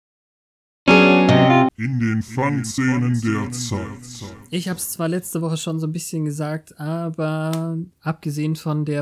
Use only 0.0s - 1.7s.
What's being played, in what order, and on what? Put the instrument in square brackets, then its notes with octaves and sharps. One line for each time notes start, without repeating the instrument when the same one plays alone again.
[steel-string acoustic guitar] F#3 B3 G#4 [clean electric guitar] C#4 [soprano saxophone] D4
[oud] C3 [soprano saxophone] D#5
[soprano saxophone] F4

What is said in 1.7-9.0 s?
In den Fangszenen der Zeit. Ich habe es zwar letzte Woche schon so ein bisschen gesagt, aber abgesehen von der